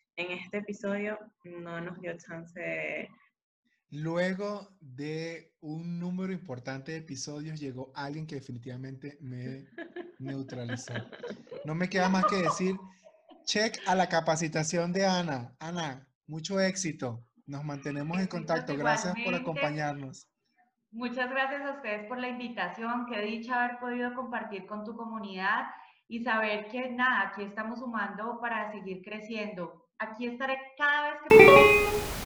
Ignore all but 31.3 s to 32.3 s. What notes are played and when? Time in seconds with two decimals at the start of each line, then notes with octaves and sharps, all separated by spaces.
31.31 A4
31.39 G4
31.48 C#5
31.56 G#4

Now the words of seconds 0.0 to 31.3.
en este episodio no nos dio chance de Luego de un número importante de episodios llegó alguien que definitivamente me neutralizó. No me queda más que decir, check a la capacitación de Ana. Ana, mucho éxito. Nos mantenemos en contacto. Gracias por acompañarnos. Muchas gracias a ustedes por la invitación. Qué dicha haber podido compartir con tu comunidad y saber que nada, aquí estamos sumando para seguir creciendo aquí estaré cada vez que